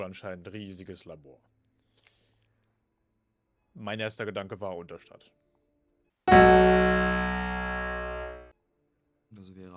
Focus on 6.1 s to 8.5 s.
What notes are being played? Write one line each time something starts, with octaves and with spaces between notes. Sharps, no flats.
B1 F#4